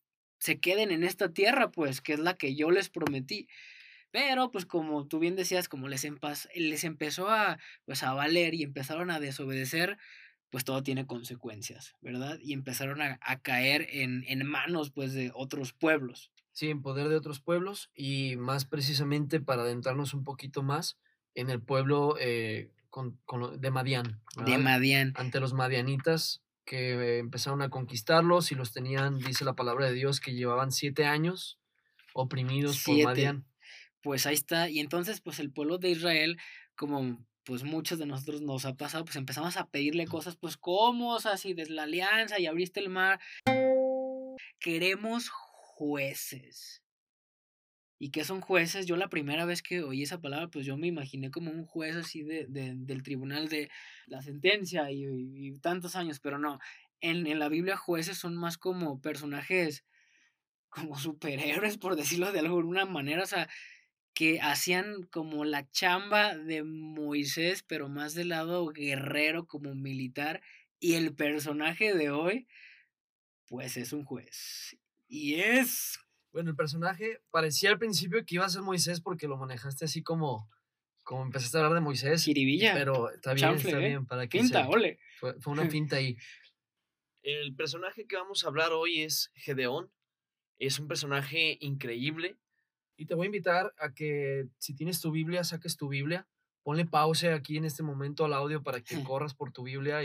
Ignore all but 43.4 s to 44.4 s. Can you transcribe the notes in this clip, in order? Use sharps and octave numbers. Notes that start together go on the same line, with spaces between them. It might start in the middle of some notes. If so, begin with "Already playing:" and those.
C4